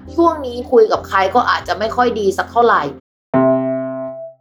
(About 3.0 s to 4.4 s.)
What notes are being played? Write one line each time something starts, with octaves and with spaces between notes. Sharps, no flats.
C3 E5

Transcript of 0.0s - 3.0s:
ช่วงนี้คุยกับใครก็อาจจะไม่ค่อยดีสักเท่าไหร่